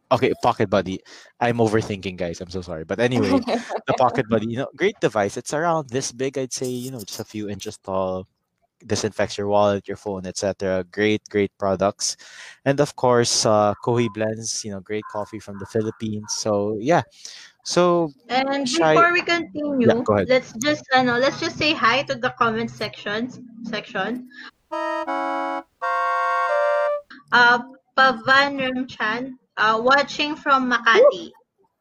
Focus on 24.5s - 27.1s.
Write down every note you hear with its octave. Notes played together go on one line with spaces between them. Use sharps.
E4 D#5 A#5
C#4 E4 F#5
C5 F5 A#5 C#6
D5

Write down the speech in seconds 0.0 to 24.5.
okay pocket buddy. I'm overthinking guys. I'm so sorry. But anyway the pocket buddy. You know great device. It's around this big i'd say you know just a few inches tall. Disinfects your wallet your phone etc great great products. And of course uh kohi blends you know great coffee from the philippines. So yeah. So And Shai- before we continue, Yeah, let's just ano, let's just say hi to the comment sections section.